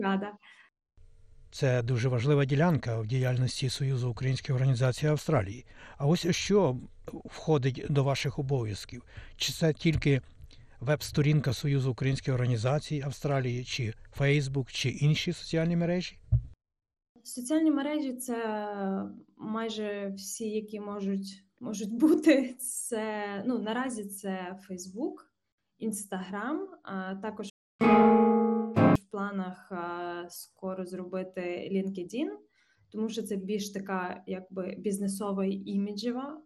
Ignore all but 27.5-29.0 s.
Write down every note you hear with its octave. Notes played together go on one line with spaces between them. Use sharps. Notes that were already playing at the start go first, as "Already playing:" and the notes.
A3 A#3 G#4
A2 D3 F3 G#3 C4 C#4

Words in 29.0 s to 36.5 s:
в планах скоро зробити LinkedIn, тому що це більш така, якби бізнесова і іміджева